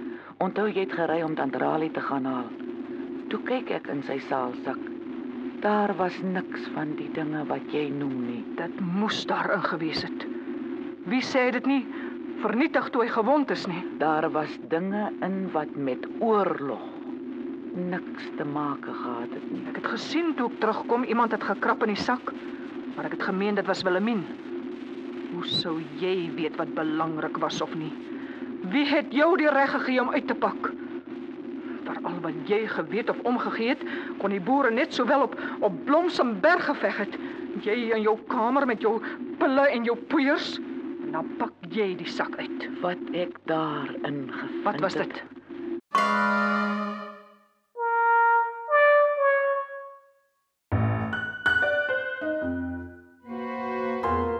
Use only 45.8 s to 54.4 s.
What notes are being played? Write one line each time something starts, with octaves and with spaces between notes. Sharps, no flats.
G#3 B4 D5 D#5 F5 C#6
A#4
D5
C#5
A1
F#6
F#6
D5
C5
D#4
F2
A#3 F#4 B4 C5
E2 A#2 C6